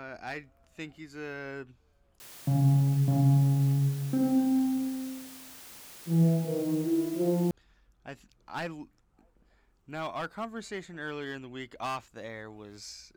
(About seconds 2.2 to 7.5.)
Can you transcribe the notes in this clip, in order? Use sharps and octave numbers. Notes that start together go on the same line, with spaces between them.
C#3
C#3
C4
E3
D#3
E4
F3